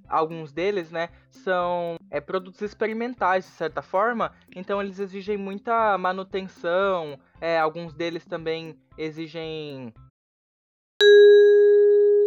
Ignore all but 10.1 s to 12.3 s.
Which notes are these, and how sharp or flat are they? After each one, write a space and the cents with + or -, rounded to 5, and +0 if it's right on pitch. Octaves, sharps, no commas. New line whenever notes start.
G#4 -15